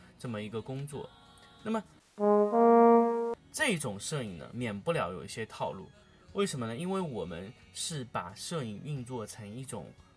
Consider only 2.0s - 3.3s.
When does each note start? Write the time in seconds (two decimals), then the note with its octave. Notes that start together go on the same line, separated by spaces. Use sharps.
2.20 G#3
2.53 A#3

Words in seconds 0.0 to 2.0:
这么一个工作，那么